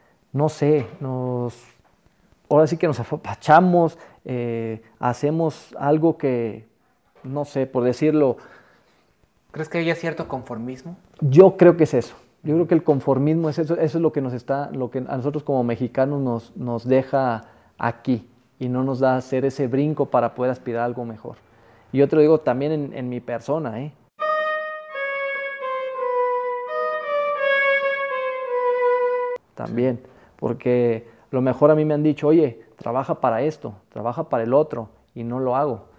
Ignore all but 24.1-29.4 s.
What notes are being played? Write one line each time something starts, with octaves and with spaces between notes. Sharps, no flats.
D#5
C#5
C5
B4
D#5
D5
C#5
C5
B4